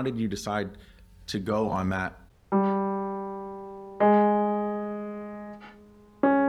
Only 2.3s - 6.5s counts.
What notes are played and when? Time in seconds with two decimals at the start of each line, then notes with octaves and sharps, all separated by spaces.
2.52 G3
4.00 G#3
6.23 C#4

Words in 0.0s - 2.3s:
did you decide to go on that